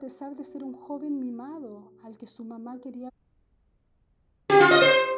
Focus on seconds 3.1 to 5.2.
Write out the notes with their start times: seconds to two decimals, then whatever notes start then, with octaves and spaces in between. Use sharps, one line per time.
4.50 G4
4.60 F4
4.71 D#5
4.82 C5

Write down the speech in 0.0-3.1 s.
pesar de ser un joven mimado al que su mamá quería